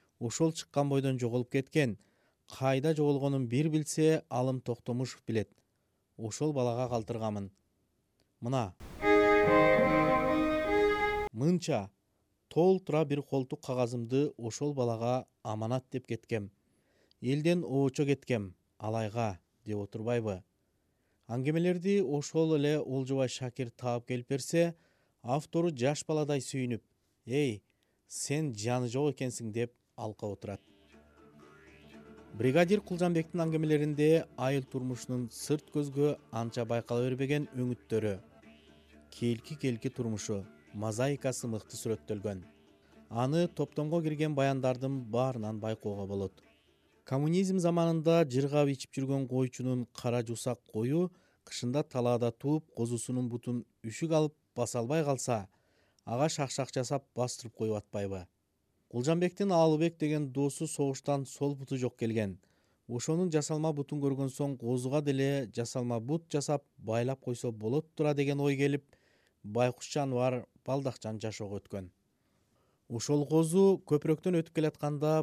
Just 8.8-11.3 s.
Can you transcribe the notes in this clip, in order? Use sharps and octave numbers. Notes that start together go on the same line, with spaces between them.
D#4 G#4
D#3 C5
D#3 C4
D#4
G#4